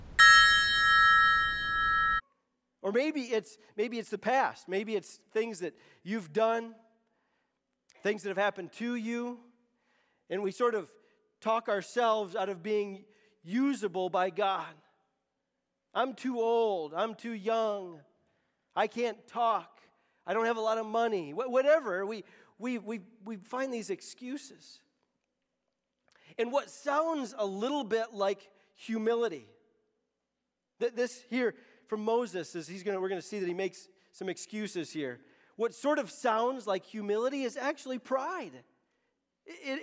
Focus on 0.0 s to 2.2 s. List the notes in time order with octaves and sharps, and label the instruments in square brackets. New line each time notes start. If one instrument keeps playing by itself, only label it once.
[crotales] E6 G#6 A#6